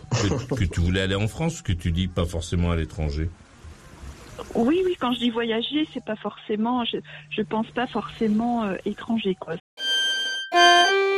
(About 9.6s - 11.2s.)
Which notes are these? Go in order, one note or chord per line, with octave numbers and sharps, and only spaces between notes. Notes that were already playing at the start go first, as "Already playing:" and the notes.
G6
F4 G6
G4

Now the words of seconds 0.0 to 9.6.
que, que tu voulais aller en France, que tu dis pas forcément à l'étranger. Oui, oui, quand je dis voyager, c'est pas forcément, je, je pense pas forcément euh, étranger, quoi.